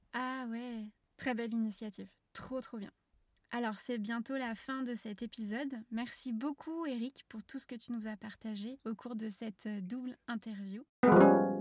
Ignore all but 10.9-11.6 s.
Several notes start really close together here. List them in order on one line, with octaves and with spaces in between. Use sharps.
B3 G#3 F3 G3 C#4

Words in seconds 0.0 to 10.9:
Ah ouais, très belle initiative. Trop, trop bien. Alors c'est bientôt la fin de cet épisode. Merci beaucoup Eric pour tout ce que tu nous as partagé au cours de cette double interview.